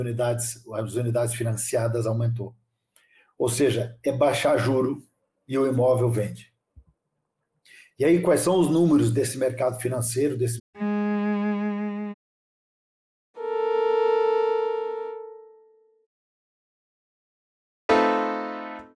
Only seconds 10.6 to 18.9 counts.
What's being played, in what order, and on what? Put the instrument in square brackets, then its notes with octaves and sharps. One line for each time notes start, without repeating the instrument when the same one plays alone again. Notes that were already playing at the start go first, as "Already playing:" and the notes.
[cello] G#3
[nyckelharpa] A4 A#4
[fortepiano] A3 C4 D#4 F4 A4 B4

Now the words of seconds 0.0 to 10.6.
unidades, as unidades financiadas aumentou. Ou seja, é baixar juro e o imóvel vende. E aí, quais são os números desse mercado financeiro, desse